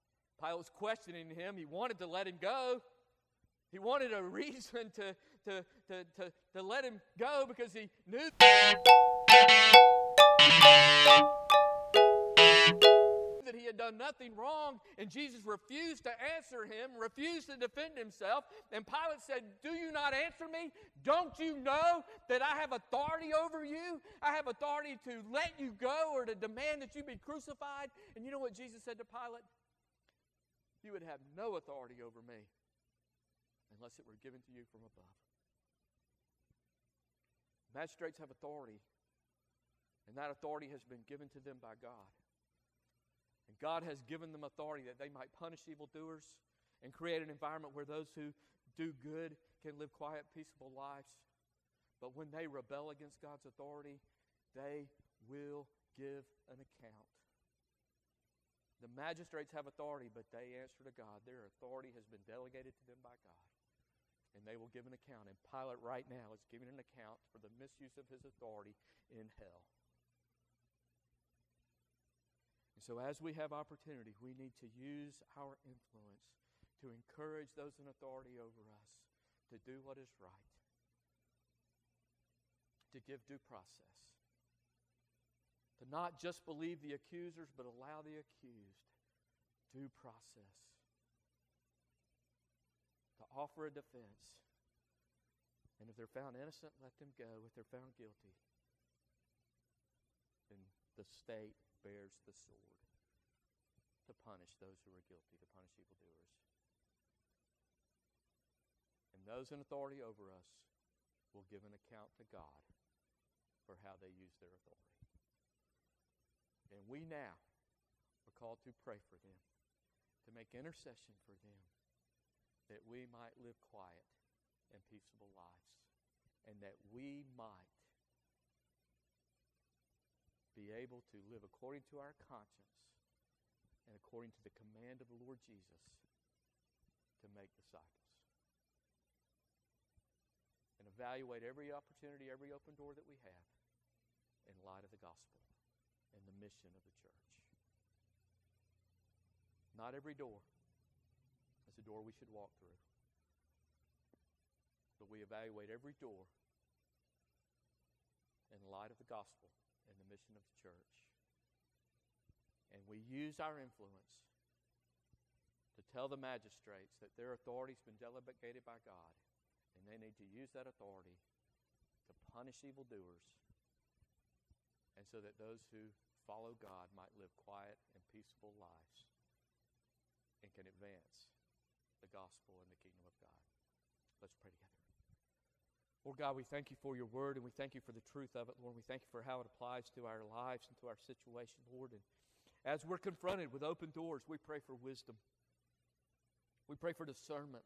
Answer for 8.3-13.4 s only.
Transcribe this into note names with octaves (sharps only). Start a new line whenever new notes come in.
G#3 B4 F#5 A5
B4 F#5 A5
A3 B4 F#5 A5
A3
B4 F#5 A5
D5 G#5 D6
D3
E3
D3 D5 G#5 D6
D5 G#5 D6
D5 G#5 D6
G#4 B4 E5 G#5
E3 G#4 B4 E5 G#5
G#4 B4 E5 G#5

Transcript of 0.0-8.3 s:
Pilate was questioning him. He wanted to let him go. He wanted a reason to, to, to, to, to let him go because he knew